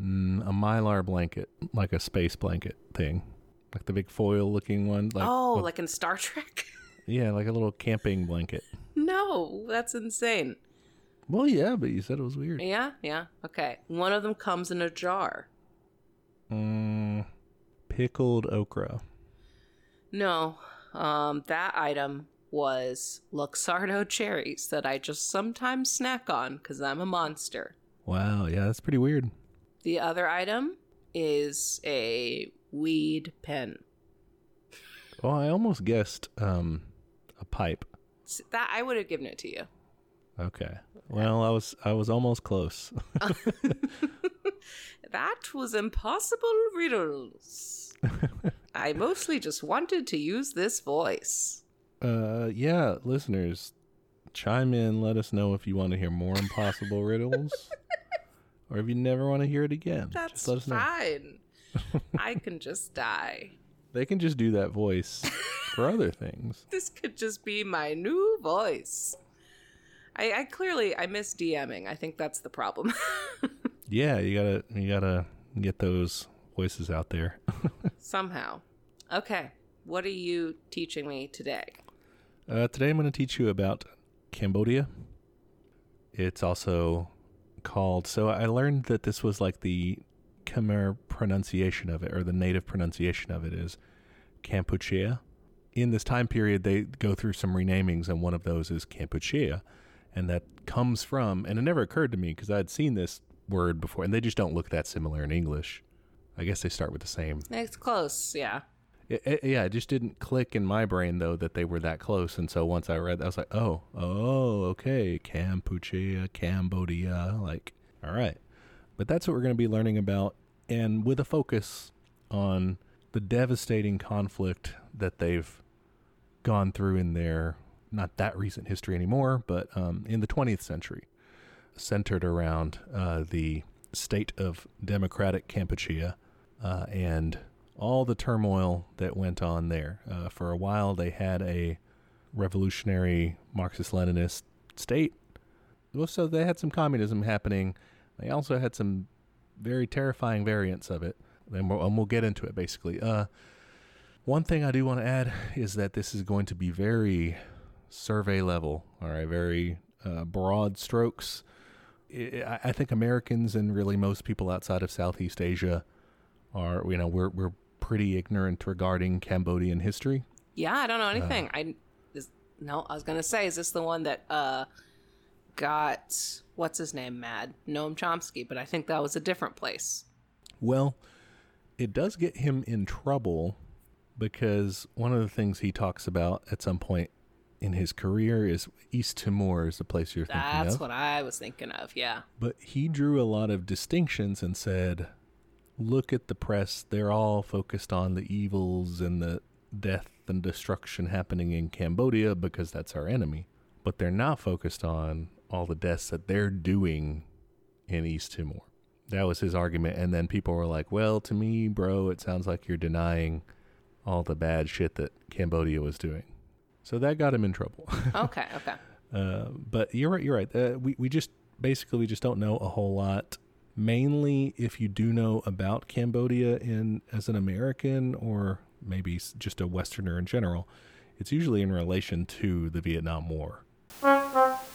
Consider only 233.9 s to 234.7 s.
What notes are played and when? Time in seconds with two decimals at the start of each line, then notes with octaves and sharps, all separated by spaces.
234.04 C#4
234.35 C4